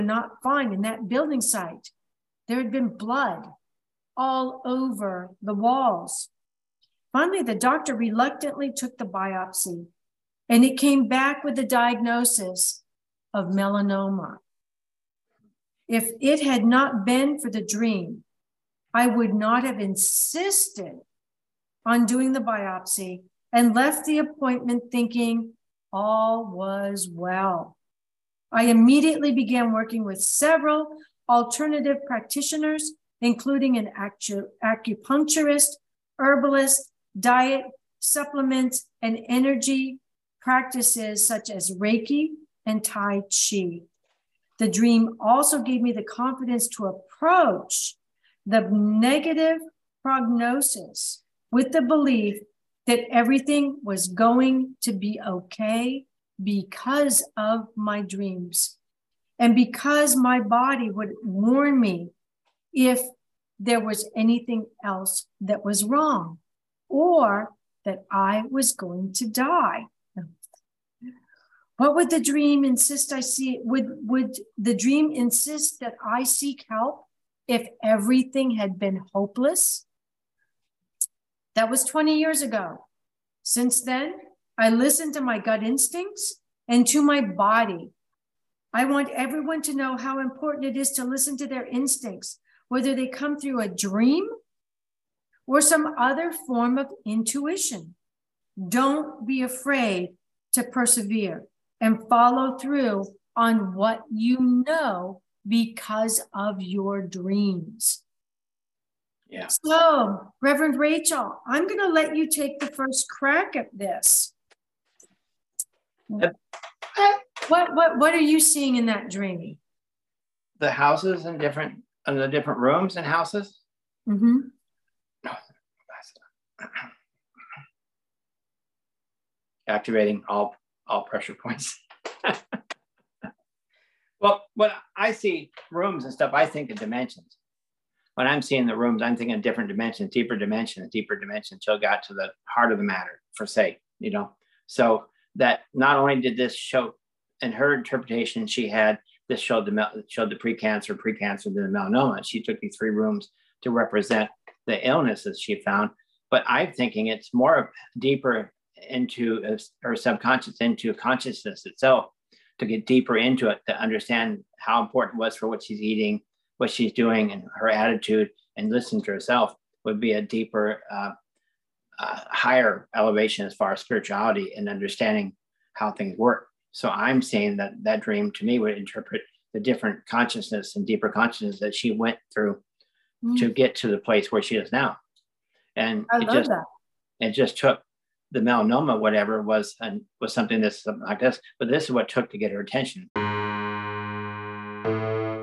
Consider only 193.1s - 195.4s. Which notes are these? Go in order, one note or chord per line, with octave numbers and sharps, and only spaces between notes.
G#2
A2